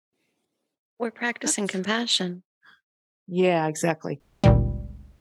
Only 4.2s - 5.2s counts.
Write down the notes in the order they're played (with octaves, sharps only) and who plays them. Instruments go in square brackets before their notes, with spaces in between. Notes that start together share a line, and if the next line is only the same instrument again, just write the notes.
[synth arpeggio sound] G1 C#2 A#2 D#3 G3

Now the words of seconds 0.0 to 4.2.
We're practicing compassion. Yeah, exactly.